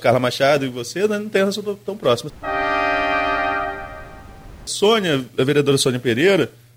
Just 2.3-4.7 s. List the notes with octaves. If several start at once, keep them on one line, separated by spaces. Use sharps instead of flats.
C#4 D4 G4 D#5 F5 G5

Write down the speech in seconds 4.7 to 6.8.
Sônia, a vereadora Sônia Pereira,